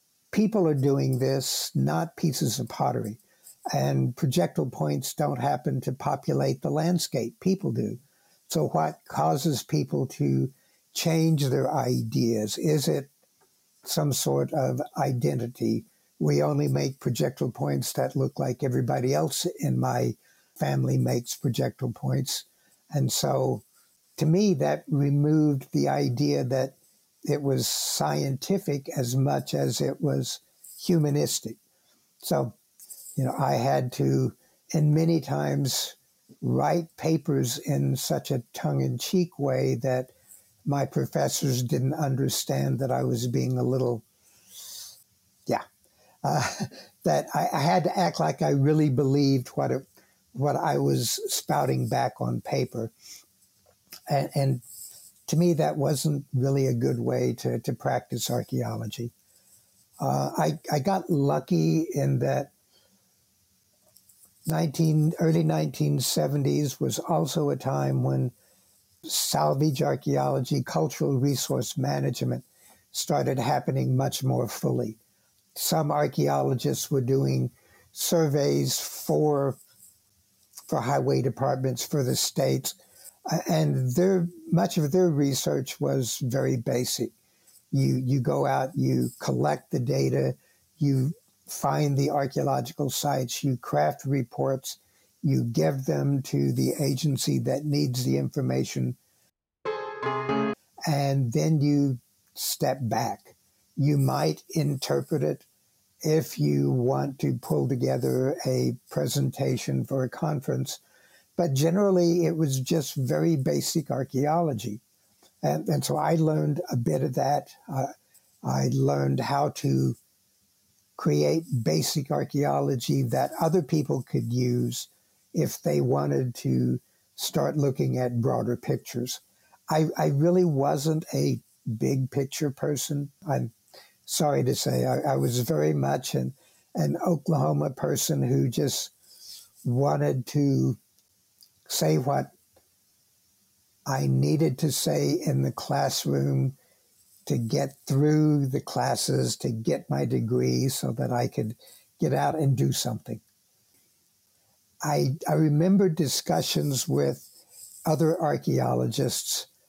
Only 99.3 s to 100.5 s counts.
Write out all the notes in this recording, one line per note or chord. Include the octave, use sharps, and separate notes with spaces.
G#4 A4 C5
C3 G#4 C6
C#3 A3 G#4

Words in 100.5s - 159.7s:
and then you step back. You might interpret it if you want to pull together a presentation for a conference, but generally it was just very basic archaeology. And, and so I learned a bit of that. Uh, I learned how to create basic archaeology that other people could use if they wanted to start looking at broader pictures. I, I really wasn't a big picture person. I'm sorry to say, I, I was very much an, an Oklahoma person who just wanted to say what I needed to say in the classroom to get through the classes, to get my degree so that I could get out and do something. I, I remember discussions with other archaeologists